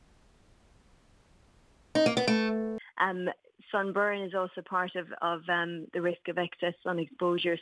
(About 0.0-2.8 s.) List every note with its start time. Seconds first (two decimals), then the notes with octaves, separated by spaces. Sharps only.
1.95 D#4
2.06 A#3
2.17 B3
2.27 A3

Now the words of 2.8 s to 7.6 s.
Um, sunburn is also part of, of um, the risk of excess sun exposure.